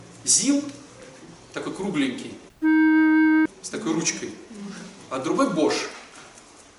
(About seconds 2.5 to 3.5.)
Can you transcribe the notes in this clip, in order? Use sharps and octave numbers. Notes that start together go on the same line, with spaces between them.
D#4